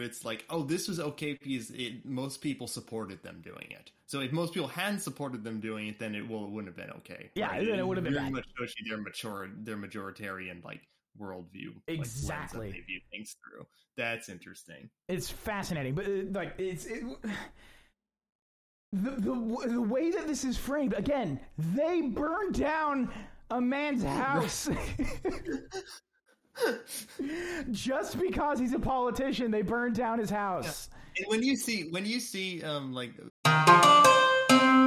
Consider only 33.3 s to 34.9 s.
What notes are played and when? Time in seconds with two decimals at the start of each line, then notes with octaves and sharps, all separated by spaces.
33.45 D#3
33.67 F3
33.83 D4
34.04 C5
34.49 C4